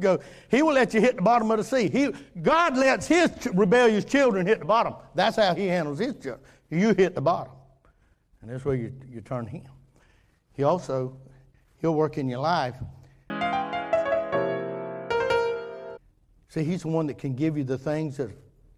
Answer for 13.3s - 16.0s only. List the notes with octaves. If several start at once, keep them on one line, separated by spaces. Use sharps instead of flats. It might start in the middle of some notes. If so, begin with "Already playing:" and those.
Already playing: E3 G#3 C#4
F5
G5
F5
E5
C#5
E5
C3 F3 A#3 E4 C#5
A#4
C5
A#4